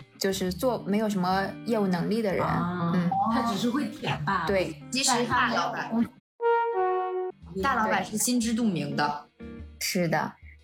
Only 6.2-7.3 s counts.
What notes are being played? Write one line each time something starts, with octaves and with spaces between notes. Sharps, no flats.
A#4
F#4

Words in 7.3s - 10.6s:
大老板是心知肚明的，是的，